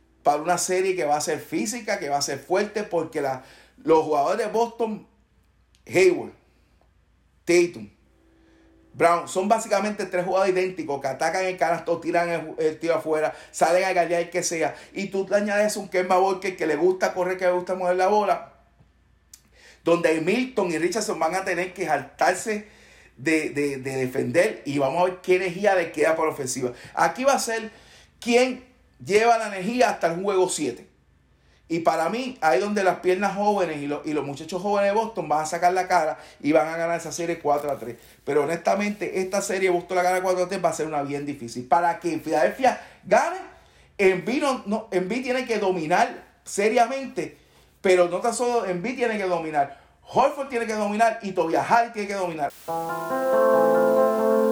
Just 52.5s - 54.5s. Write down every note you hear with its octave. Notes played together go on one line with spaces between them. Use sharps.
E3
F4
C4
A3
E3
F4
C4
A3